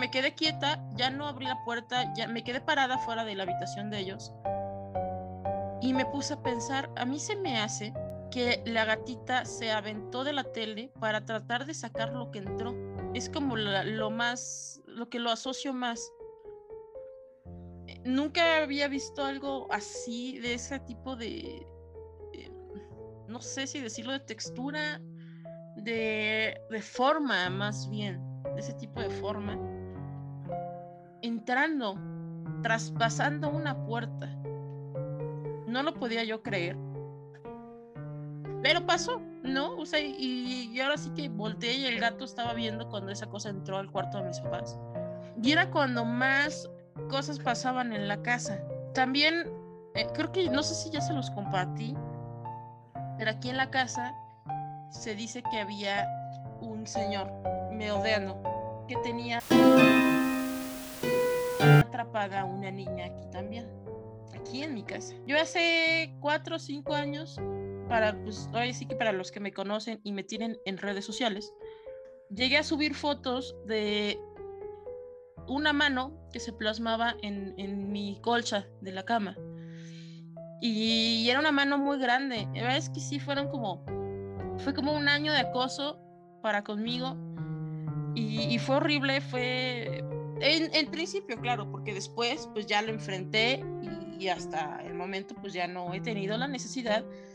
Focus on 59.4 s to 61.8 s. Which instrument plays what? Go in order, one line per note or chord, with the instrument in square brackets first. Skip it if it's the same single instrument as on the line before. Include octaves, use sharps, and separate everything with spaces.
[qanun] C4 E4
C5 D#5 A5
B4
D3 F5 G5